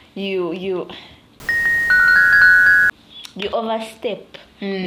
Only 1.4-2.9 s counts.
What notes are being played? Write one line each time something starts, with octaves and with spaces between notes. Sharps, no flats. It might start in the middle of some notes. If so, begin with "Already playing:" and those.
A#6
A#6
F#6
F6
F#6
G#6
G#6
F#6
G#6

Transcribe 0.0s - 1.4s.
you you